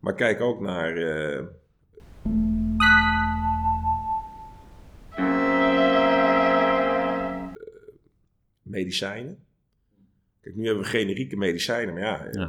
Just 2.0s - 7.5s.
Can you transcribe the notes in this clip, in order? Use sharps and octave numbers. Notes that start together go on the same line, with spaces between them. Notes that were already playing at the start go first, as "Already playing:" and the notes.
E1 A3
A5 D#6 F#6 B6
F#2 A#3 C4 G#4 E5